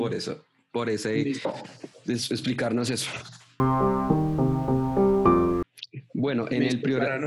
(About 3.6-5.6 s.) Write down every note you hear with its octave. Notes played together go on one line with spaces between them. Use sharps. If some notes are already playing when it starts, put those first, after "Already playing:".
Already playing: C3 C6
G3
D#3
C3
C3
G3
F2 D6